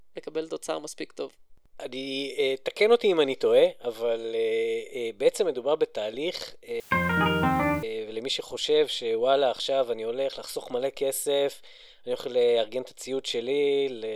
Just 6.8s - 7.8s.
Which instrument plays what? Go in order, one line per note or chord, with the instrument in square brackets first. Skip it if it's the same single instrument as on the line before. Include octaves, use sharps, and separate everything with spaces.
[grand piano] F2 [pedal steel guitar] C5
[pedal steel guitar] A#4
[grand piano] D#3 G3 [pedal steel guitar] G#4
[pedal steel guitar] A#4
[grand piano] D#2 [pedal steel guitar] C4
[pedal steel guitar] D4